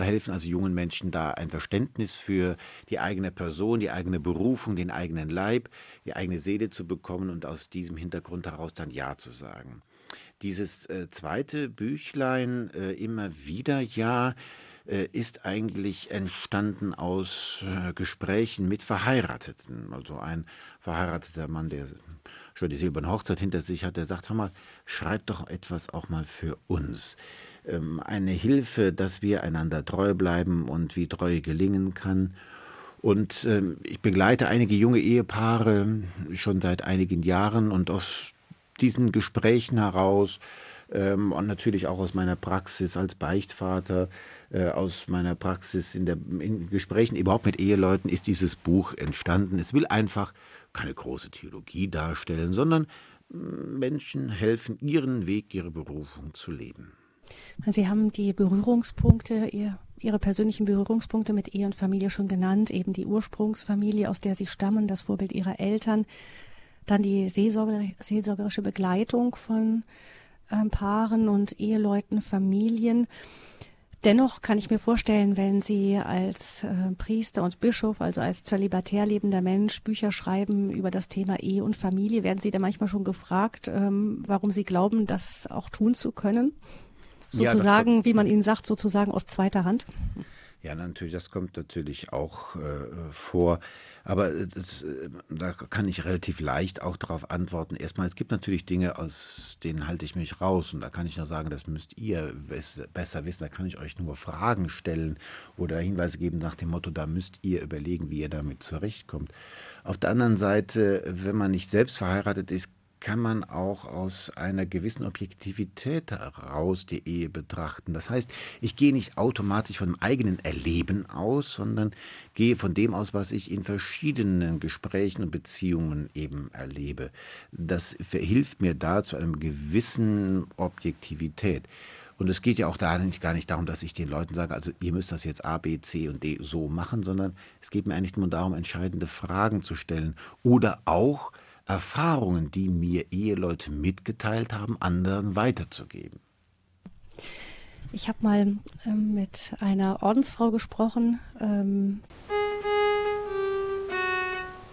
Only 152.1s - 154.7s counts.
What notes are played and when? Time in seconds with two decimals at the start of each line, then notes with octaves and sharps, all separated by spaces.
152.29 G#4
152.62 G#4
153.25 G4
153.89 F#4